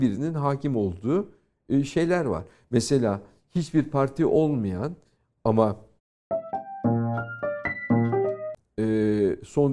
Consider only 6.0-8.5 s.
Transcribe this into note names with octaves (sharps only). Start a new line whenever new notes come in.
E5
G5
A#2
F6
D5
B6
A#2
G4
D#5